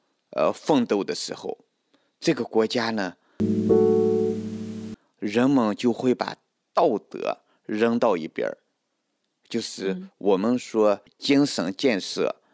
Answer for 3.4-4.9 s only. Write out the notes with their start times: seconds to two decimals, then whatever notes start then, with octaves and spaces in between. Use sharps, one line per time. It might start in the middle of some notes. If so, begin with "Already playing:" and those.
Already playing: G#2 F#3 A3
3.69 F#4 A4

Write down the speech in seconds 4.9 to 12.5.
人们就会把道德扔到一边儿，就是我们说精神建设